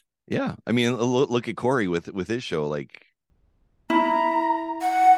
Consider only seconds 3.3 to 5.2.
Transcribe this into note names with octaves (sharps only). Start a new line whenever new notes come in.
E4 A#5
F#5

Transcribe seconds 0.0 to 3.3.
Yeah, I mean, look, at Corey with with his show, like,